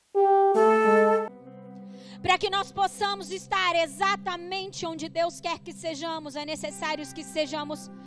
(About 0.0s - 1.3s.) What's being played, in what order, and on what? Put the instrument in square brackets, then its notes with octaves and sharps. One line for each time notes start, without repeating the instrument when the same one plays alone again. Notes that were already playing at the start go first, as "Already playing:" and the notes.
[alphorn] G4
[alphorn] A3 [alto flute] A4
[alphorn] G#3